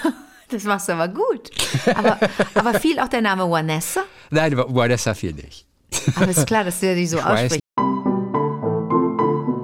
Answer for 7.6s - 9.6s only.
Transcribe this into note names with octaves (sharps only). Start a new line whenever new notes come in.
C3 G3 B5
B2 G3
D3 A3 B5
A2 E3 A3
C3 F3 A3 C6
D3 F3 A3 B5
B2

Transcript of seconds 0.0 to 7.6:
das machst du aber gut. Aber, aber fiel auch der Name Vanessa? Nein, Vanessa viel nicht. Aber ist klar, dass der die so ausspricht.